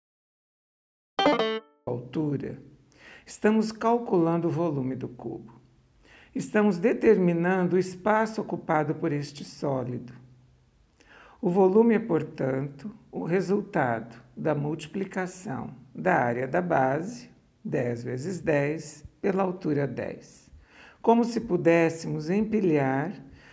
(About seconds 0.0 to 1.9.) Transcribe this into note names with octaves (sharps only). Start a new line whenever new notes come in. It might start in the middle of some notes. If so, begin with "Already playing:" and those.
G4
D4
A#3
A3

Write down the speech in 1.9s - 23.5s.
altura, estamos calculando o volume do cubo. Estamos determinando o espaço ocupado por este sólido. O volume é, portanto, o resultado da multiplicação da área da base, 10 vezes 10, pela altura 10. Como se pudéssemos empilhar